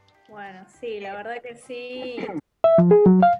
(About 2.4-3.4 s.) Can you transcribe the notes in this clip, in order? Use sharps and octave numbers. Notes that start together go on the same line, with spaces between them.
E5
F3
G#4
F#3
F5